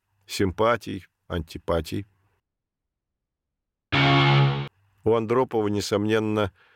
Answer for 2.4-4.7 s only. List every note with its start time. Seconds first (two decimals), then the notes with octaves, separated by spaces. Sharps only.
3.94 C#2 C#3